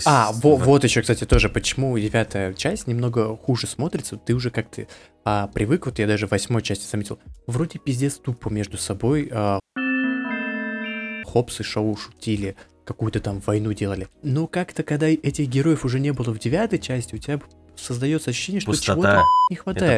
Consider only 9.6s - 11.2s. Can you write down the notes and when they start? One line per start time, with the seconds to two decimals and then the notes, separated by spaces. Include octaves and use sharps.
9.76 C4 E6 A6 E7 G7
10.04 A#3
10.25 A#3
10.29 A3 G6 C7 E7
10.82 G6 D7 F7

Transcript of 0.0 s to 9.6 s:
А, во- вот еще, кстати, тоже, почему девятая часть немного хуже смотрится, ты уже как-то а, привык, вот я даже в восьмой части заметил, вроде пиздец тупо между собой а,